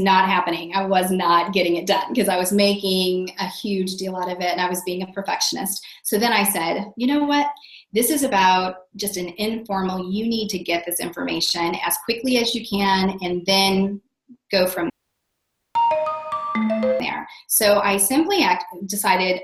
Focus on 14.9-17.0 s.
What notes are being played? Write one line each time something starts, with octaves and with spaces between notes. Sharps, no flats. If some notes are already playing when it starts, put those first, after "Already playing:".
A#5
D#5
D#6
D6
A3
E5
C5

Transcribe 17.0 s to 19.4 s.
there. So I simply act, decided